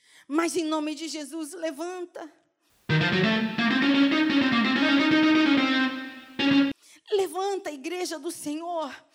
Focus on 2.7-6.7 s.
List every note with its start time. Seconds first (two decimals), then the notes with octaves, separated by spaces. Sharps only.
2.90 D#3
3.01 F3
3.13 F#3
3.24 A3
3.59 A#3
3.71 C4
3.82 C#4
3.95 C#4
4.12 D#4
4.30 C#4
4.42 C4
4.52 A#3
4.65 C4
4.76 C#4
4.82 D#4
4.88 C#4
4.99 D#4
5.12 D#4
5.24 D#4
5.35 D#4
5.46 C#4
5.58 C4
6.40 C#4
6.52 C#4